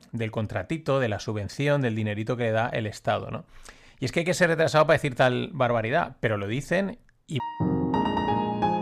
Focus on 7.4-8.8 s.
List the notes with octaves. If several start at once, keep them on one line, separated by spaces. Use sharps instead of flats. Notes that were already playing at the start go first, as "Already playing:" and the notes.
Already playing: A#5
F1 F2 D#3 F#3
A#1 A#2 G#3 A#5
A#5
A#5
A#1 A#2 G#3 G#5
F3 G#3 G#5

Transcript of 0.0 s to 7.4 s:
del contratito, de la subvención, del dinerito que le da el Estado, ¿no? Y es que hay que ser retrasado para decir tal barbaridad, pero lo dicen y